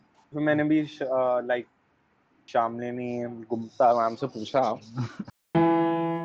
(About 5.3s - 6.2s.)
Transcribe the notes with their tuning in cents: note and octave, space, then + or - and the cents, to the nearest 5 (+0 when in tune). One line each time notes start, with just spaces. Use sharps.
E3 +15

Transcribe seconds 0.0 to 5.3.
तो मैंने भी लाइक शामलिनी गुप्ता मैम से पूछा